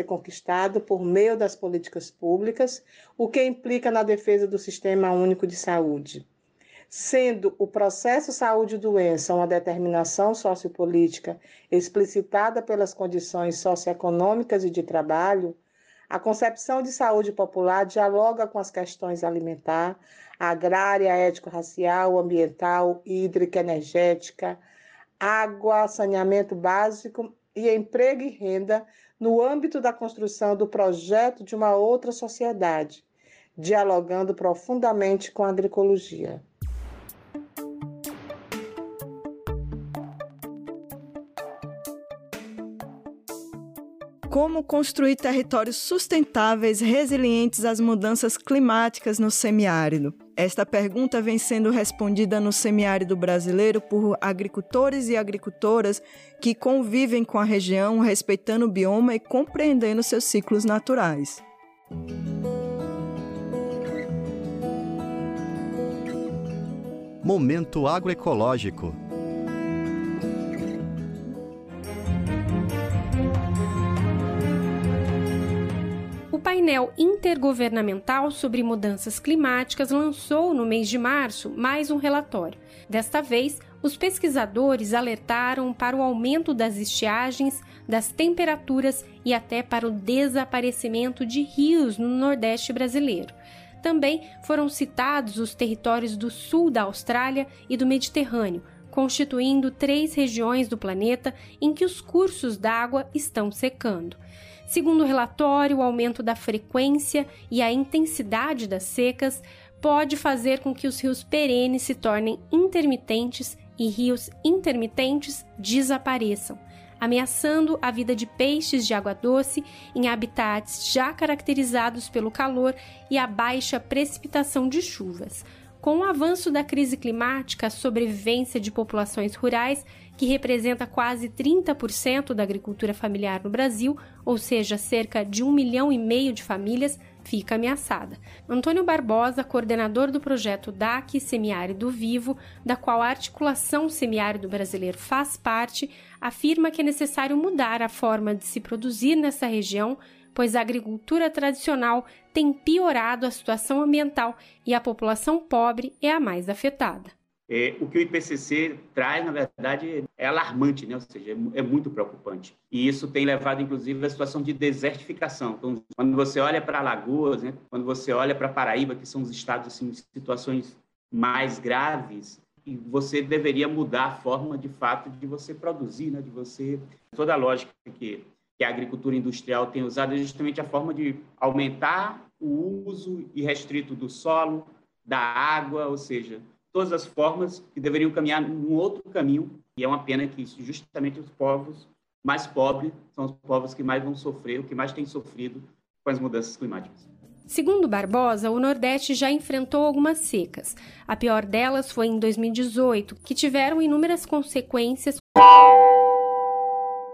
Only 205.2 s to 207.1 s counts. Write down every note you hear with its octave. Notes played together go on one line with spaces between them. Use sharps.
B4 G5 B5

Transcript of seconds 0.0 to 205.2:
conquistado por meio das políticas públicas, o que implica na defesa do Sistema Único de Saúde. Sendo o processo saúde-doença uma determinação sociopolítica explicitada pelas condições socioeconômicas e de trabalho, a concepção de saúde popular dialoga com as questões alimentar, agrária, ético-racial, ambiental, hídrica, energética, água, saneamento básico e emprego e renda no âmbito da construção do projeto de uma outra sociedade, dialogando profundamente com a agroecologia. Como construir territórios sustentáveis resilientes às mudanças climáticas no semiárido? Esta pergunta vem sendo respondida no semiárido brasileiro por agricultores e agricultoras que convivem com a região, respeitando o bioma e compreendendo seus ciclos naturais. Momento agroecológico painel intergovernamental sobre mudanças climáticas lançou no mês de março mais um relatório. Desta vez, os pesquisadores alertaram para o aumento das estiagens, das temperaturas e até para o desaparecimento de rios no Nordeste brasileiro. Também foram citados os territórios do sul da Austrália e do Mediterrâneo, constituindo três regiões do planeta em que os cursos d'água estão secando. Segundo o relatório, o aumento da frequência e a intensidade das secas pode fazer com que os rios perenes se tornem intermitentes e rios intermitentes desapareçam, ameaçando a vida de peixes de água doce em habitats já caracterizados pelo calor e a baixa precipitação de chuvas. Com o avanço da crise climática, a sobrevivência de populações rurais, que representa quase 30% da agricultura familiar no Brasil, ou seja, cerca de um milhão e meio de famílias, fica ameaçada. Antônio Barbosa, coordenador do projeto DAC Semiárido Vivo, da qual a articulação semiárido brasileiro faz parte, afirma que é necessário mudar a forma de se produzir nessa região pois a agricultura tradicional tem piorado a situação ambiental e a população pobre é a mais afetada. É, o que o IPCC traz, na verdade, é alarmante, né? ou seja, é, é muito preocupante. E isso tem levado, inclusive, à situação de desertificação. Então, quando você olha para Alagoas, né? quando você olha para Paraíba, que são os estados assim, situações mais graves, e você deveria mudar a forma, de fato, de você produzir, né? de você... Toda a lógica que que a agricultura industrial tem usado é justamente a forma de aumentar o uso irrestrito do solo, da água, ou seja, todas as formas que deveriam caminhar num outro caminho, e é uma pena que justamente os povos mais pobres são os povos que mais vão sofrer, o que mais têm sofrido com as mudanças climáticas. Segundo Barbosa, o Nordeste já enfrentou algumas secas. A pior delas foi em 2018, que tiveram inúmeras consequências